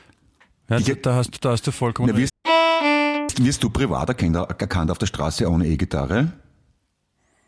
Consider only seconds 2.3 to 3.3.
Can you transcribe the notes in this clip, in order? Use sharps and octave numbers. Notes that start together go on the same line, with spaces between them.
E4
D4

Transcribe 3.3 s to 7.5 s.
wirst, wirst du privat erkannt, erkannt auf der Straße ohne E-Gitarre?